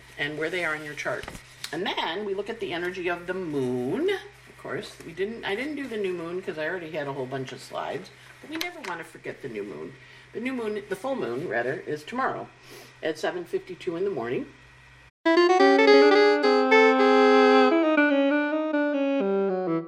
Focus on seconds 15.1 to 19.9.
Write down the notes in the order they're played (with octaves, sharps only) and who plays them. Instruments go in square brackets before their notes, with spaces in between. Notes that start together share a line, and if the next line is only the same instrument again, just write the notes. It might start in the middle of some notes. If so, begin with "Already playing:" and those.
[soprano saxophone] E4
F4
F#4
[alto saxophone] C#4 [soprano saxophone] G4
[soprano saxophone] A4
G#4
[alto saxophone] C#4
D4
[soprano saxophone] G4
G#4
[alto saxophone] C4 [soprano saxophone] G#4
[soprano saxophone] A4
G#4
[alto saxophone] E4
D#4
D4
C#4
D4
D#4
D4
C#4
G3
F#3
E3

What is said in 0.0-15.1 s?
and where they are in your chart. And then we look at the energy of the moon. Of course, we didn't. I didn't do the new moon because I already had a whole bunch of slides. But we never want to forget the new moon. The new moon, the full moon rather, is tomorrow at 7:52 in the morning.